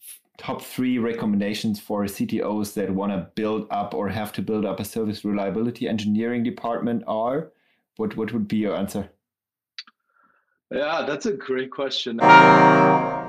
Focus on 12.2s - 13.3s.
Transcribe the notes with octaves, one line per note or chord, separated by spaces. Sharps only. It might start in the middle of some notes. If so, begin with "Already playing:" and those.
Already playing: C3 D#3 F#3 A#3
A#4